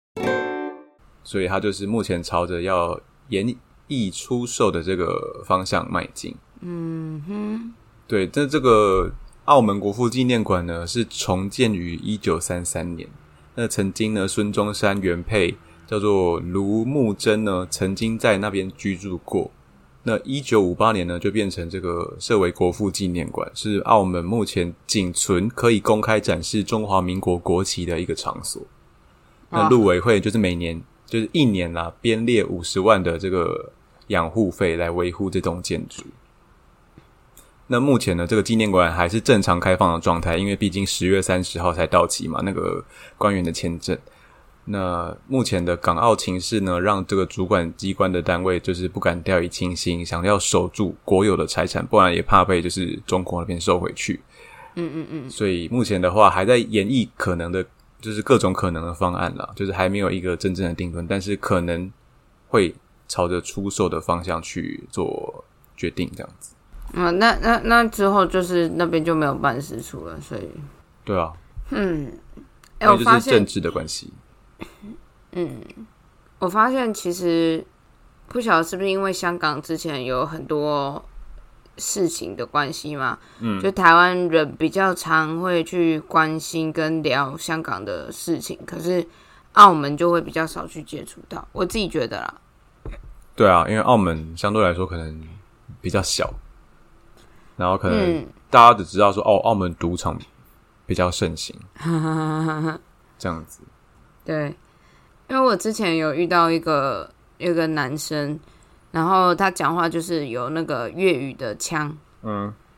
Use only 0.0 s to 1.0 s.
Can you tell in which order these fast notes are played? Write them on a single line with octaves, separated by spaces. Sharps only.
A4 F#4 D4 C5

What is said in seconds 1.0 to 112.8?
所以它就是目前朝着要严易出售的这个方向迈进。嗯哼，对，那这个澳门国父纪念馆呢，是重建于一九三三年。那曾经呢，孙中山原配叫做卢木真呢，曾经在那边居住过。那一九五八年呢，就变成这个设为国父纪念馆，是澳门目前仅存可以公开展示中华民国国旗的一个场所。那陆委会就是每年就是一年啦，编列五十万的这个养护费来维护这栋建筑。那目前呢，这个纪念馆还是正常开放的状态，因为毕竟十月三十号才到期嘛，那个官员的签证。那目前的港澳情势呢，让这个主管机关的单位就是不敢掉以轻心，想要守住国有的财产，不然也怕被就是中国那边收回去。嗯嗯嗯。所以目前的话，还在演绎可能的。就是各种可能的方案了，就是还没有一个真正的定论，但是可能会朝着出售的方向去做决定这样子。嗯，那那那之后就是那边就没有办事处了，所以对啊，嗯，哎、我发现是政治的关系。我发现其实不晓得是不是因为香港之前有很多事情的关系嘛，嗯就台湾人比较常会去关心跟聊香港的事情，可是澳门就会比较少去接触到，我自己觉得啦。对啊，因为澳门相对来说可能比较小，然后可能嗯，大家只知道说哦，澳门赌场比较盛行，这样子。对，因为我之前有遇到一个有一个男生，然后他讲话就是有那个粤语的腔，嗯